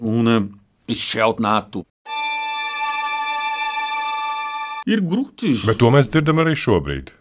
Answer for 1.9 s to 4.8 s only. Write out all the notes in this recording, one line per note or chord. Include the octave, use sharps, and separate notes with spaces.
A5 D6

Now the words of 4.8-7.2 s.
Ir grūti. Bet to mēs dzirdam arī šobrīd.